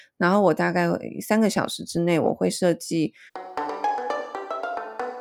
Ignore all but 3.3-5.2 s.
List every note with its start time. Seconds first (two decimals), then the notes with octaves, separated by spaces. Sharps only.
3.35 F#3
3.57 D3
3.69 G3
3.84 G#5
3.98 B3
4.10 D5
4.35 G4
4.51 E5
4.63 F5
4.77 A3
4.99 B3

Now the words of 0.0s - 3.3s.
然后我大概三个小时之内，我会设计